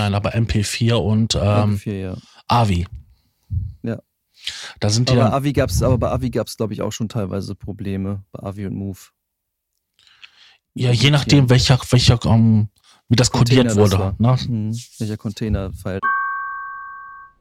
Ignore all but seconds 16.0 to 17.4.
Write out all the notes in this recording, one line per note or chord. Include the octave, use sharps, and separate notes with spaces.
C#6 D6 G6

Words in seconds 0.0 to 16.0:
Nein, aber MP4 und ähm, MP4, ja. AVI. Ja. Da sind aber, AVI gab's, aber bei AVI gab es, glaube ich, auch schon teilweise Probleme. Bei AVI und Move. Ja, je nachdem, welcher, welcher um, ähm, wie das Container kodiert wurde. Das ne? hm, welcher Container-File